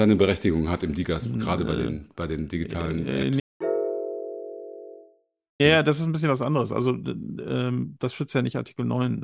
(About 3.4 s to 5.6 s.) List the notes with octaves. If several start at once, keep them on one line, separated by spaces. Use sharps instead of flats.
E4 F#4 G#4 A#4 C5 E5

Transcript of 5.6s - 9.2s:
Ja, das ist ein bisschen was anderes. Also ähm, das schützt ja nicht Artikel 9.